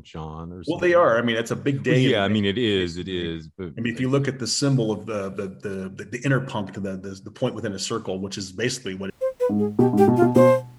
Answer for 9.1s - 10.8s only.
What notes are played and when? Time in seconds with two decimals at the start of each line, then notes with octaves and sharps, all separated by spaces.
9.21 C5
9.40 B4
9.49 G#2
9.59 G#4
9.79 B2 G4
9.93 G#2
9.98 G4
10.08 B2
10.17 F4
10.22 B2
10.36 B2 C5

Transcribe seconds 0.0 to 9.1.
John. Or Something. well, they are. I mean, it's a big day. Yeah, I mean, it is. It is. But I mean, if you look at the symbol of the the the, the inner punct, the, the the point within a circle, which is basically what